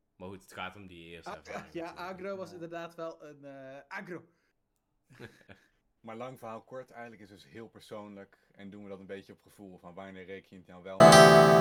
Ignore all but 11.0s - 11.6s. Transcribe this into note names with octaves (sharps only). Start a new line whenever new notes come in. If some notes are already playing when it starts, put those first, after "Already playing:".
Already playing: D2 C3 E3 B3
G4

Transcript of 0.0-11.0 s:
Maar goed, het gaat om die eerste Ah, ervaring. ja, agro was Ja. inderdaad wel een eh, agro. Maar lang verhaal kort, eigenlijk is het dus heel persoonlijk. En doen we dat een beetje op gevoel van wanneer reken je het nou wel